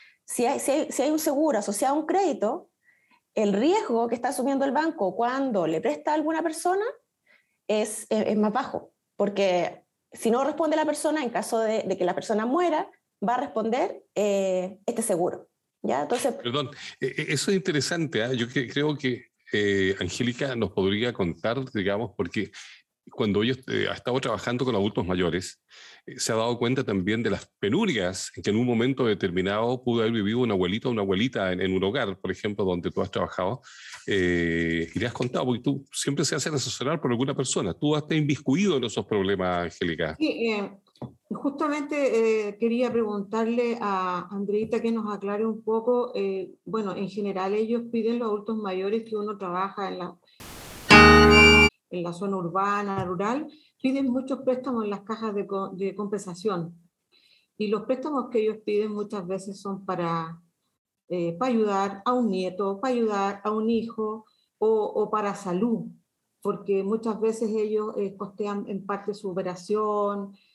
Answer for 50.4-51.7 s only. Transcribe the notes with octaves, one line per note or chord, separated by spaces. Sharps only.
D#2 G#3 F#6 A#6
D7 F7